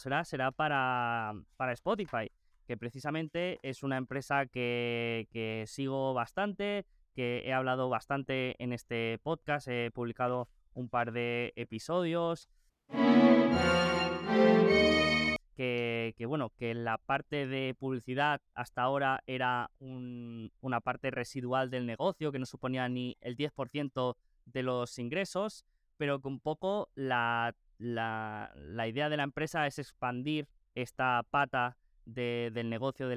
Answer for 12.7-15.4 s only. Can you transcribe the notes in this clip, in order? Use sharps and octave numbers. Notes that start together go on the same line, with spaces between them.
D3 A#3 B3 C#4 E4
E2 F3 F#4 F6
F3 G3 A3 G4 C5
D#2 D#5 C#7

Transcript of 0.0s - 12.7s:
será, será para, para Spotify, que precisamente es una empresa que, que sigo bastante, que he hablado bastante en este podcast, he publicado un par de episodios